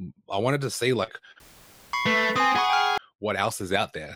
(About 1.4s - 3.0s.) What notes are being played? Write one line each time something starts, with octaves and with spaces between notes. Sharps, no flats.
B5 C#6 C7
A3 B4
C4 G#5 D#6
G#4 F#5 B5 C#6
G5 F6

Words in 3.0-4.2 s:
what else is out there.